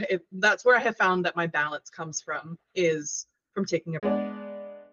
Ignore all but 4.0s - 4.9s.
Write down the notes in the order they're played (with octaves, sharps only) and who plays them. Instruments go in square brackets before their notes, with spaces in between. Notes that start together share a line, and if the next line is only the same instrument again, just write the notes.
[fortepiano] G#3 B3 D4